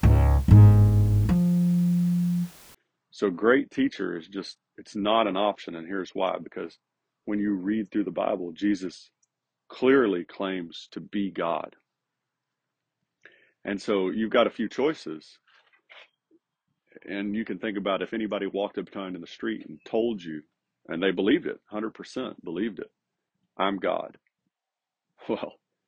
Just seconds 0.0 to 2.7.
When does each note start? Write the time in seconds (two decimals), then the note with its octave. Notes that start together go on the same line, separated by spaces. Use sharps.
0.03 C#2 G#2
0.48 G1 G#2
1.29 F3